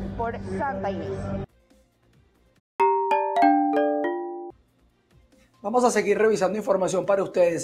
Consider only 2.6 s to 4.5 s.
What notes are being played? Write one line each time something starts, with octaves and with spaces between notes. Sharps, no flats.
G4 A#5
D5 A5
F5
D4 G5
A4 D5
F4